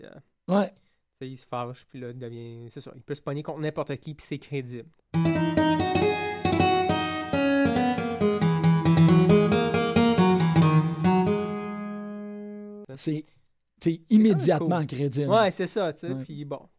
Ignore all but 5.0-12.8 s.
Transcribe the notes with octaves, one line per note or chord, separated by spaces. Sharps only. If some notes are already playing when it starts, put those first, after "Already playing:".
E3
E4
D#4
D#4
F#4
F#4
G#4
F#4
E4
F#4
D#4
C#4
A#3
B3
A#3
G#3
E3
E3
E3
E3
F#3
G#3
A#3
A#3
A#3
F#3
E3
E3
D#3
F#3
G#3